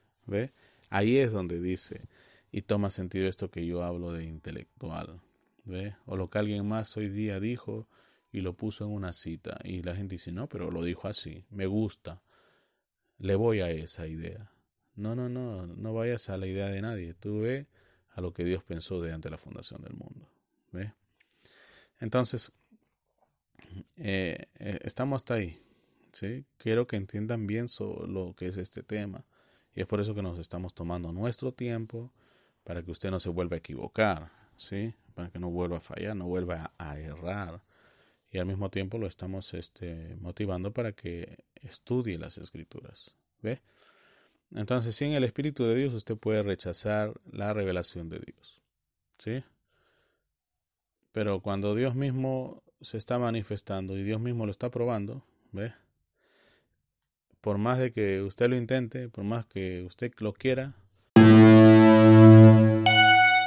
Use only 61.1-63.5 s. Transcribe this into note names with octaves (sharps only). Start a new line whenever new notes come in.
A2
F#5